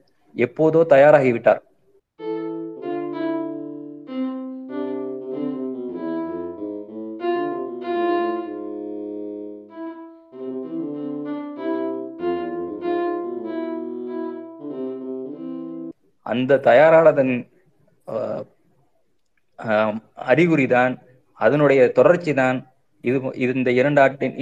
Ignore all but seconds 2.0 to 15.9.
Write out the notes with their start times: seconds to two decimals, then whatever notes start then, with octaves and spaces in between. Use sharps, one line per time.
2.19 E3 A4
2.76 C3
2.82 D3 F4
3.13 E4
4.07 C4
4.69 C3 D4
5.20 C3
5.32 D3 C4
5.53 C3
5.74 B2
5.88 F2
5.94 E2 E4
6.26 F2
6.57 G#2
6.88 A2
7.20 B2 F4
7.35 D3
7.51 C3
7.67 B2
7.82 B2 F4
7.93 A2
8.06 G#2
8.17 A2
8.44 G#2
9.70 E4
10.32 C3 C4
10.47 C3
10.63 E3 C4
10.79 D3
10.94 C4
11.26 D4
11.57 C3 E4
12.19 F2 F4
12.35 E2
12.51 F2
12.67 G#2
12.77 F2
12.82 G#2 F4
13.03 G#2
13.24 B2
13.36 A2
13.45 B2 E4
14.07 E4
14.60 D3
14.69 C3 C4
15.00 C3
15.24 D3
15.32 E3 C4